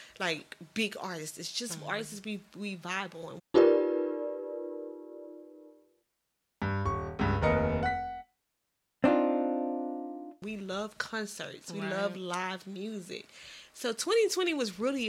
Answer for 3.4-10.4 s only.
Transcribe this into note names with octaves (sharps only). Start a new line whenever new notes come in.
D#4 F4 G4 A#4 B4 D5
G2
D#1 C#6
C#2 G2
F1 D#2 A#4 B4 D#5 C#7
F#5 B6
C4 D4 D#4 F4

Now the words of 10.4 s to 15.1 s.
We love concerts. We Right. love live music. So 2020 was really